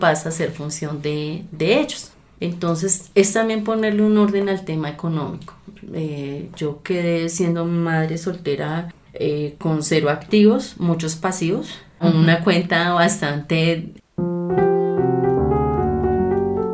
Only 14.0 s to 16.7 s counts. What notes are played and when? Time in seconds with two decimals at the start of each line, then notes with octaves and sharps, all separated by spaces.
14.18 F3
14.50 F#4
14.57 F3 G4
14.97 C3 F#4
15.24 G4
15.37 D2
15.51 G#4
15.77 F#1 F#4
16.03 F#4
16.18 F#3
16.31 G4
16.57 A4